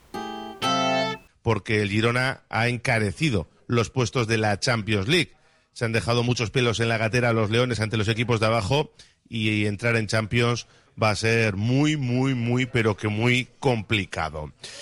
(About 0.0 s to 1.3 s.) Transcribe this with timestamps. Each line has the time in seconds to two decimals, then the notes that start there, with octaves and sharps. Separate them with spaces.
0.14 A3 E4 G4 G#4
0.63 C3 F#3 C4 G4 A4 E5 F5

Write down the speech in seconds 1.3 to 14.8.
porque el Girona ha encarecido los puestos de la Champions League. Se han dejado muchos pelos en la gatera los Leones ante los equipos de abajo y entrar en Champions va a ser muy, muy, muy, pero que muy complicado.